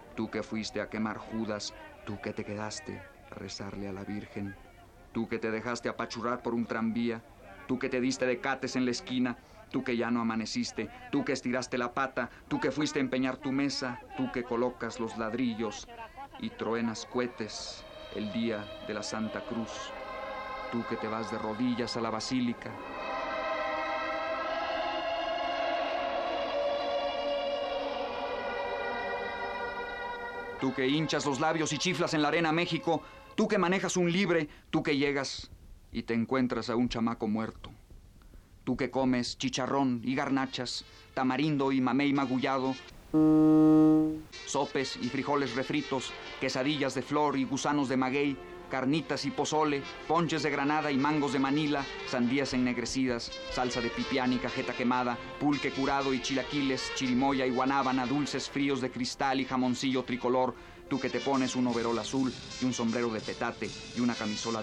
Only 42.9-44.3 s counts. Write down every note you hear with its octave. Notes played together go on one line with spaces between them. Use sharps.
D#3